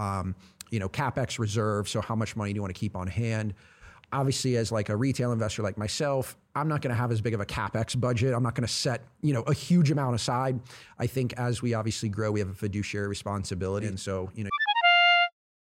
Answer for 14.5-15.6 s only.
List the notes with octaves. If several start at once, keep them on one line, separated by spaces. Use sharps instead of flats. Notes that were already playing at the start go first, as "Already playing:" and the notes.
D6
A6
G#5
A#5
F5